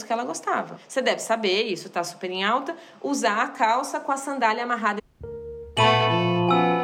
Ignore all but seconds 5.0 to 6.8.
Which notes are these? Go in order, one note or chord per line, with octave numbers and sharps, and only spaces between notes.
D2 A#4
A#2 A3 B3 B5 D#7 F#7
F3 A4
B3 C#4 F#4 G#5 E6